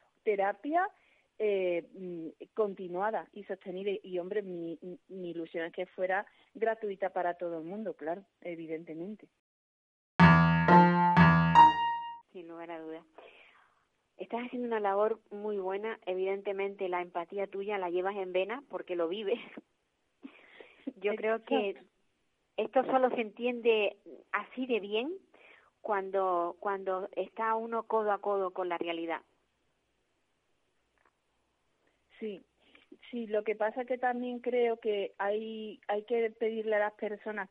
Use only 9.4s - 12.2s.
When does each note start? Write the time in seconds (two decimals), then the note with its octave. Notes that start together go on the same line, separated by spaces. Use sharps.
10.20 E2
10.68 F3
11.17 E2
11.55 A#5